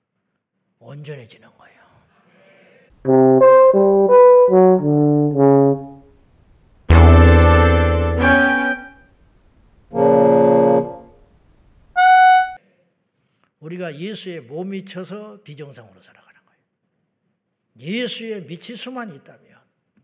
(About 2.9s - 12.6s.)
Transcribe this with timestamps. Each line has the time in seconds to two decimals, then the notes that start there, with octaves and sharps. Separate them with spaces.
3.07 C3
3.41 C5
3.73 G3
4.09 B4
4.50 F#3
4.81 D3
5.34 C#3
6.90 E2 C4 D4 A4
8.17 B3 C#4 G5
9.93 A#2 C#3 F3 A#3
11.97 F#5